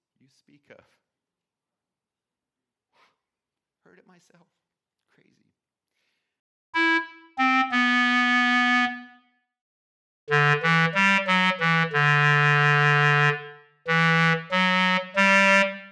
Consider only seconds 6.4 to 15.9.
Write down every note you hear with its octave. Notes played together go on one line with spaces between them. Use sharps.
E4
C4
B3
D3
E3
G3
F#3
E3
D3
E3
F#3
G3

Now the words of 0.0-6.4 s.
you speak of. Heard it myself. Crazy.